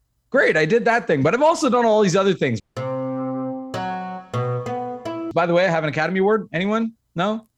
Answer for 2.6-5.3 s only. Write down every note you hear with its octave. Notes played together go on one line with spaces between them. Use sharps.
C3
F#3
B2
B3
E4